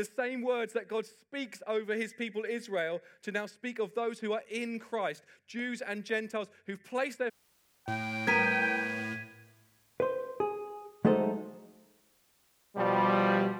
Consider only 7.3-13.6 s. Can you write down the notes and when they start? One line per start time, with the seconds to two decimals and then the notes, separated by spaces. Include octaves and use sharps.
7.88 A2 G5
8.27 B3 A#4 G#6 B6 D#7
10.00 B4 C5
10.40 G#4
11.05 F#3 G#3 A3 D#4 A4 C5
12.76 B2 F3 G3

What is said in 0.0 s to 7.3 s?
same words that God speaks over his people Israel to now speak of those who are in Christ, Jews and Gentiles who've placed their